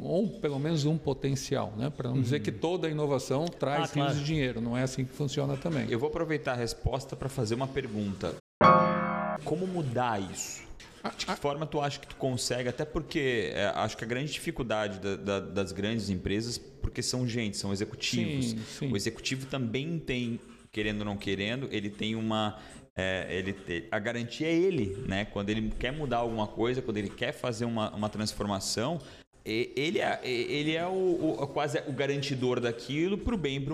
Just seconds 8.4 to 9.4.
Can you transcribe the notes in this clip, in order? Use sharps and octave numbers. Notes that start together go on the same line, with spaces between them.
G#1 F3 C#6 D#6